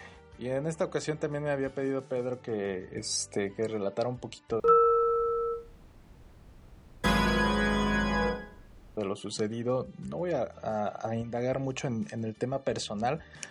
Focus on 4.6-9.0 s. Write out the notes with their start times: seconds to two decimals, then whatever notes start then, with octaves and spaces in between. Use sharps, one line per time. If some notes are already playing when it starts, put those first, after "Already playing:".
4.64 A#4 E6
7.04 G#1 F#2 F3 G#3 B4 G#6